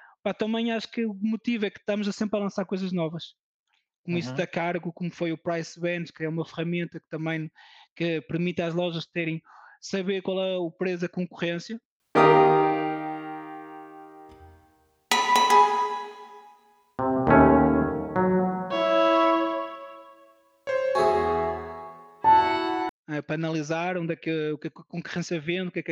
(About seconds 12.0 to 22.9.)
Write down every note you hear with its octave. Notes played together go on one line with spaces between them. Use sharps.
D#3 G4 A#4 F5 A#5 D#6
B5
B5
G#4
C3
D#2 A3 C#4
F#3
E4 C#5
C5 C#5
E2 F#4 G#4 E5 G#5
E4 F#4 F#5 A5